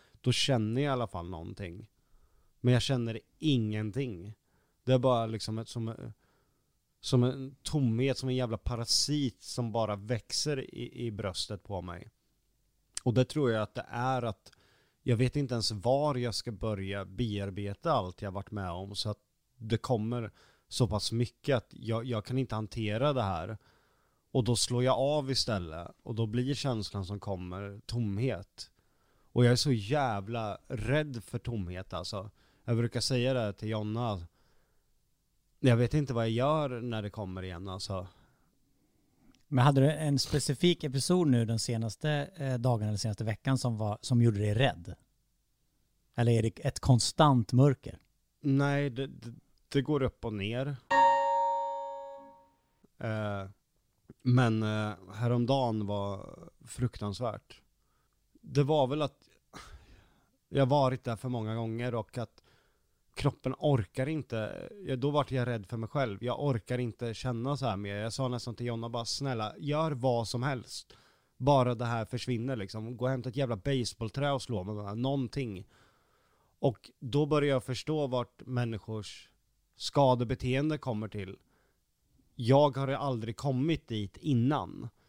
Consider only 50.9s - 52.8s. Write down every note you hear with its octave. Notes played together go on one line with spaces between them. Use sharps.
C#4 A#5